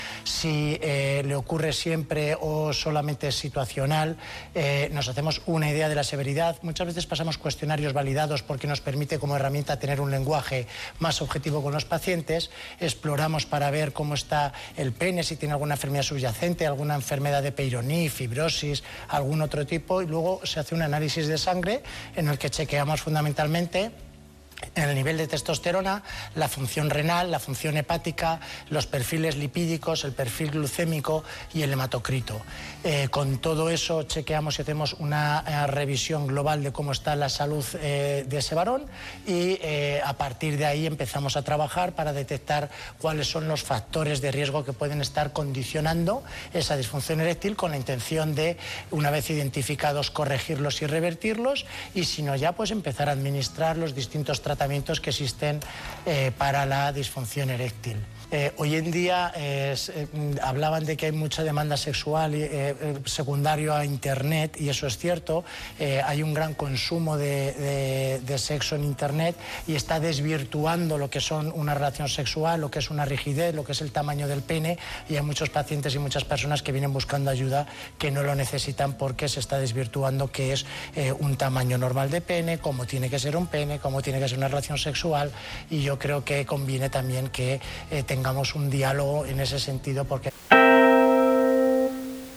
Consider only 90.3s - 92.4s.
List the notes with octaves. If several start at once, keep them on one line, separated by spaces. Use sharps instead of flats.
C4 A#4 E5 G5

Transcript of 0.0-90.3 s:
si eh, le ocurre siempre o solamente es situacional. Eh, nos hacemos una idea de la severidad. Muchas veces pasamos cuestionarios validados porque nos permite como herramienta tener un lenguaje más objetivo con los pacientes. Exploramos para ver cómo está el pene, si tiene alguna enfermedad subyacente, alguna enfermedad de Peyronie, fibrosis, algún otro tipo. Y luego se hace un análisis de sangre en el que chequeamos fundamentalmente en el nivel de testosterona, la función renal, la función hepática, los perfiles lipídicos, el perfil glucémico y el hematocrito. Eh, con todo eso chequeamos y hacemos una eh, revisión global de cómo está la salud eh, de ese varón y a partir de ahí empezamos a trabajar para detectar cuáles son los factores de riesgo que pueden estar condicionando esa disfunción eréctil con la intención de, una vez identificados, corregirlos y revertirlos y si no ya pues empezar a administrar los distintos tratamientos que existen eh, para la disfunción eréctil. Eh, hoy en día eh, hablaban de que hay mucha demanda sexual eh, eh, secundario a Internet y eso es cierto. Eh, hay un gran consumo de, de- de sexo en Internet y está desvirtuando lo que son una relación sexual, lo que es una rigidez, lo que es el tamaño del pene y hay muchos pacientes y muchas personas que vienen buscando ayuda que no lo necesitan porque se está desvirtuando que es eh, un tamaño normal de pene, cómo tiene que ser un pene, cómo tiene que ser una relación sexual y yo creo que conviene también que eh, tengamos un diálogo en ese sentido porque